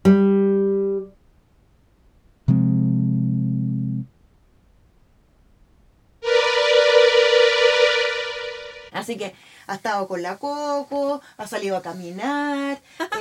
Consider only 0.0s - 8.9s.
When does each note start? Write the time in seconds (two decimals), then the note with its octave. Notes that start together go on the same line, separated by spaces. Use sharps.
0.05 G3
2.48 C3 F3 G#3 C4
6.21 A#4 B4 D5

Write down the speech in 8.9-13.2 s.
Así que ha estado con la Coco, ha salido a caminar, eh,